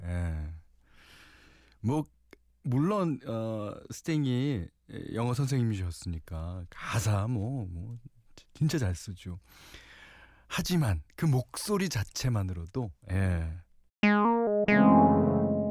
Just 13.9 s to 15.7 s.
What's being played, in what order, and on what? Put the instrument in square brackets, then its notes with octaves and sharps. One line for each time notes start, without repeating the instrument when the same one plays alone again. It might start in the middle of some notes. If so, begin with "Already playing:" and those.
[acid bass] G#3
A#3
G#3
[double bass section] F#2 C#3 E3 A3 C4 [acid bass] G#3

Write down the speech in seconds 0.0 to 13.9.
예. 뭐 물론 어 스팅이 영어 선생님이셨으니까 가사 뭐뭐 뭐 진짜 잘 쓰죠. 하지만 그 목소리 자체만으로도 예.